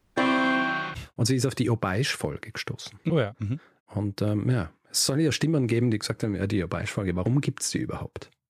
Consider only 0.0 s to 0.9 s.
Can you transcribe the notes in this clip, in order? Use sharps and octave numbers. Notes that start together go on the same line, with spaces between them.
D#3 F#3 C4 E4 D5 G5